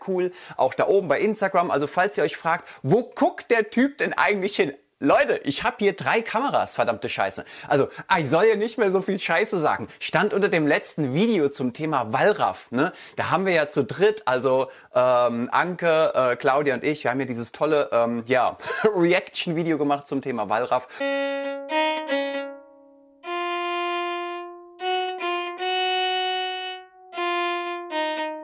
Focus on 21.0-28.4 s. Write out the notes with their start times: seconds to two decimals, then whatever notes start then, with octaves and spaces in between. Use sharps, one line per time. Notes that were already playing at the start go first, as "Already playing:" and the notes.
Already playing: C#4
21.70 D#4
22.08 C#4
23.25 F4
24.81 F#4
25.20 F4
25.59 F#4
27.14 F4
27.92 D#4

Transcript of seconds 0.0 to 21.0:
Cool. Auch da oben bei Instagram. Also falls ihr euch fragt, wo guckt der Typ denn eigentlich hin? Leute, ich habe hier drei Kameras, verdammte Scheiße. Also, ah, ich soll ja nicht mehr so viel Scheiße sagen. Stand unter dem letzten Video zum Thema Wallraff. Ne? Da haben wir ja zu dritt, also ähm, Anke, äh, Claudia und ich, wir haben ja dieses tolle ähm, ja, Reaction-Video gemacht zum Thema Wallraff.